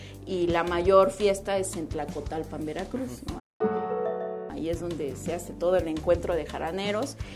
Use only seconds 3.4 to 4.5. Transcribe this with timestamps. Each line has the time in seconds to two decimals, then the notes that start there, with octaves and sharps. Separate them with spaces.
3.60 F#3 A3 F#4 A4
3.75 A4
3.90 B4
4.06 E5
4.21 E5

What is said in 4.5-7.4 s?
Ahí es donde se hace todo el encuentro de jaraneros